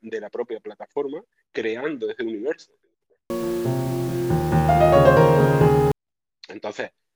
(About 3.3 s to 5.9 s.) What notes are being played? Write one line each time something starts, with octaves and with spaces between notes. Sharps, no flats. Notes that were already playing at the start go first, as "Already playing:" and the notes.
Already playing: F3 A#3 C#5
F3
C3
F3
F3
D#2
D#2
F3 F5
D#5
C#3 C#5
C5
D#2 A#4
C#3 A#4
D#2 G#4